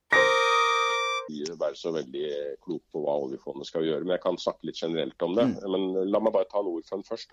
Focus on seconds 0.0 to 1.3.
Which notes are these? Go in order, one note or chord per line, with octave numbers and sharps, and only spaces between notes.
A#4 C5 D6 D#6 A#6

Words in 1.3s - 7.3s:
være så veldig klok på hva oljefondet skal gjøre, men jeg kan snakke litt generelt om det. Mm. Men La meg bare ta Norfund først.